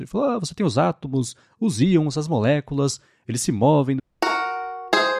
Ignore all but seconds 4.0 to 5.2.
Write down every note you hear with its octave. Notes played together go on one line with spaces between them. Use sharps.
F#4 A#4
G#4 C5